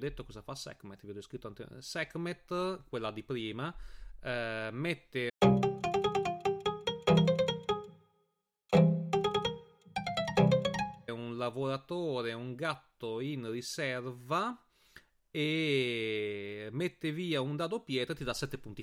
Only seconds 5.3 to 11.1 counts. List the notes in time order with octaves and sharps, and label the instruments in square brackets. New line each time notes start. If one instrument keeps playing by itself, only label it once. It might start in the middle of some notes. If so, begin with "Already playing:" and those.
[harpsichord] C2 A#2 G3 C#4 F4 G#4
G4
F4
G4
G#4
G4
F4
G4
G#4
A#4
G2 E3 A#3 F4 G#4
A#4
C5
C5
A#4
G#4
G2 E3 G#3 C4
G4
G#4
G#4
A#4
G5
F5
E5
A#5
E2 C3 G3 G#5
C5
C#5
A#5
G#5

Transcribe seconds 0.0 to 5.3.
detto cosa fa Sekhmet, vi ho descritto anche Sekhmet, quella di prima, eh, mette